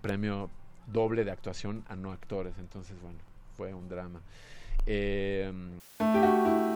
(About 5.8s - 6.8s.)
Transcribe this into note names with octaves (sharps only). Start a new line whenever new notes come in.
A3
G4
F#4
E4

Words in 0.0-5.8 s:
premio doble de actuación a no actores. Entonces, bueno, fue un drama. Eh,